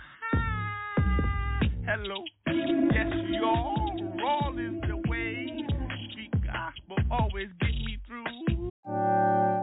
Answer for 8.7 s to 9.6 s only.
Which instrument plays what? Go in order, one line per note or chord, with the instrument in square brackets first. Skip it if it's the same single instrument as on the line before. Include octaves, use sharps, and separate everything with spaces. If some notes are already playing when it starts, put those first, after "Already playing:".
[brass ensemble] A2 F#3 D4 G5